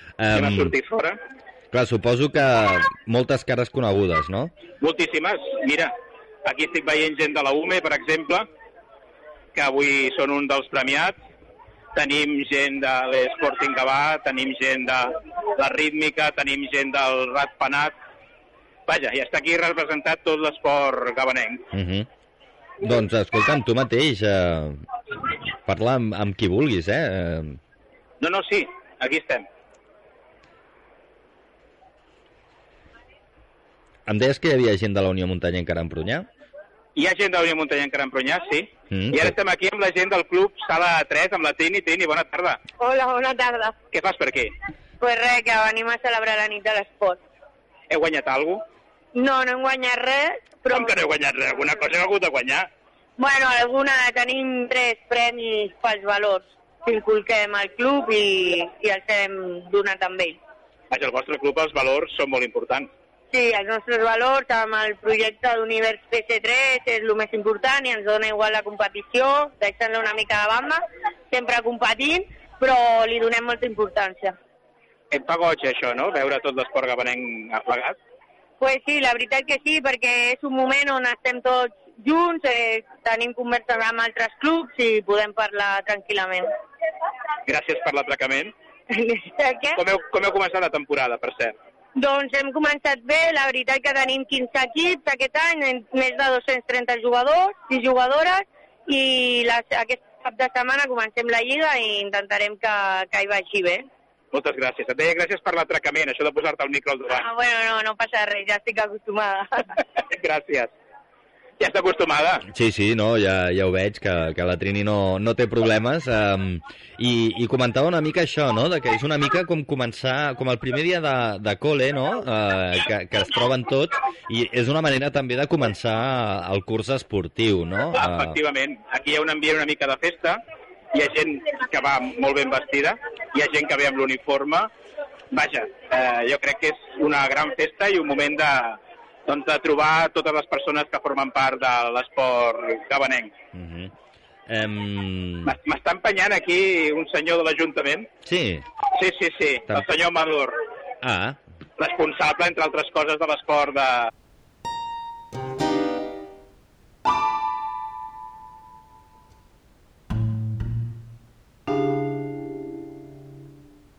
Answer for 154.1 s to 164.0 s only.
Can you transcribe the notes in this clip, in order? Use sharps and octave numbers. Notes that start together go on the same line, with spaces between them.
A#5
C3 D#3
B3 D4 D#4 G4 B4 F5
A5 B5 D6
A2
A#2
C#3 D4 E4 G4 G#4 F5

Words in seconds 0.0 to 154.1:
Anem a Um, sortir fora. clar, suposo que moltes cares conegudes, no? Moltíssimes. Mira, aquí estic veient gent de la UME, per exemple, que avui són un dels premiats. Tenim gent de l'Sporting Gavà, tenim gent de la rítmica, tenim gent del Ratpenat. Vaja, i està aquí representat tot l'esport gabanenc. Uh -huh. Doncs, escolta'm, tu mateix, eh, parla amb, amb qui vulguis, eh? Eh, No, no, sí, aquí estem. Em deies que hi havia gent de la Unió Muntanya encara en Prunyà? Hi ha gent de la Unió Muntanya encara en Prunyà, sí. Mm, I ara estem aquí amb la gent del club Sala 3, amb la Tini. Tini, bona tarda. Hola, bona tarda. Què fas per aquí? Pues res, que venim a celebrar la nit de l'esport. Heu guanyat alguna cosa? No, no hem guanyat res, però... Com que no heu guanyat res? Alguna cosa heu hagut de guanyar. Bueno, alguna tenim tres premis pels valors que inculquem al club i, i els hem donat amb ells. Vaja, el vostre club, els valors són molt importants. Sí, els nostres valors amb el projecte d'Univers PC3 és el més important i ens dona igual la competició, deixant-la una mica de banda, sempre competint, però li donem molta importància. Et fa goig això, no?, veure tot l'esport gabanenc aplegat. Pues sí, la veritat que sí, perquè és un moment on estem tots junts, eh, tenim converses amb altres clubs i podem parlar tranquil·lament. Gràcies per l'atracament. Com heu, com heu començat la temporada, per cert? Doncs hem començat bé, la veritat que tenim 15 equips aquest any, més de 230 jugadors i jugadores, i les, aquest cap de setmana comencem la Lliga i intentarem que, que hi vagi bé. Moltes gràcies. Et deia gràcies per l'atracament, això de posar-te el micro al davant. Ah, bueno, no, no passa res, ja estic acostumada. gràcies. Ja està acostumada. Sí, sí, no, ja, ja ho veig, que, que la Trini no, no té problemes. Um, i, I comentava una mica això, no?, de que és una mica com començar, com el primer dia de, de col·le, no?, uh, que, que es troben tots, i és una manera també de començar el curs esportiu, no? Uh... Efectivament. Aquí hi ha un ambient una mica de festa, hi ha gent que va molt ben vestida, hi ha gent que ve amb l'uniforme. Vaja, eh, jo crec que és una gran festa i un moment de, doncs, de trobar totes les persones que formen part de l'esport gabanenc. Uh -huh. um... M'està empenyant aquí un senyor de l'Ajuntament. Sí? Sí, sí, sí, el senyor Madur. Ah. Responsable, entre altres coses, de l'esport de,